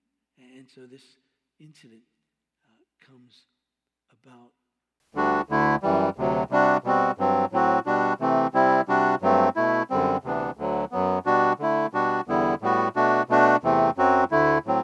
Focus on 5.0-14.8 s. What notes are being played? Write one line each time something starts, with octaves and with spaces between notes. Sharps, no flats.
D2 D3 G3 D4 F#4
D2 D3 A3 E4
F#2 E3 G3
D2 C3 F#3
C3 G3 D4 F#4
B2 G3 C4 F#4
G2 F#3 C4
A2 F#3 C4 F#4
B2 G3 D4 F#4
C3 E3 A3 C4
C3 G3 C4 E4
C3 G3 D4 F#4
G2 F#3 A3 C4
B2 A3 E4
F#2 D3 G3 C4
D2 C3 E3 B3 D4
D2 D3 F#3
F#2 F#3 B3
B2 G3 D4 F#4
D3 A3 E4
B2 G3 D4 F#4
E2 D3 G3 B3 E4
A2 G3 B3 F#4
B2 A3 D4 F#4
B2 A3 D4 F#4
E2 C3 E3 A3 C4
F#2 F#3 C4 F#4
D2 D3 A3 E4
A2 F#3 C4